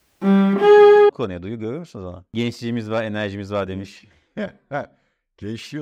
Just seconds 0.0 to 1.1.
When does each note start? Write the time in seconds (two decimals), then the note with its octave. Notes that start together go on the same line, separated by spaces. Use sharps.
0.23 G3
0.59 G#4